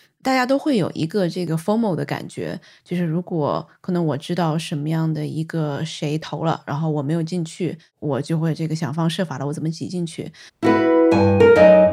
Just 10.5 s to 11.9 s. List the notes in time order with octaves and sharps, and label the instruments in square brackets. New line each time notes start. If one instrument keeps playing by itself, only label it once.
[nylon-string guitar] E4 F#4 B4
G2 G#5
A#4
F#2 D#4 D#5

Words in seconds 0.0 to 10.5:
大家都会有一个这个 formal 的感觉，就是如果可能我知道什么样的一个谁投了，然后我没有进去，我就会这个想方设法的我怎么挤进去。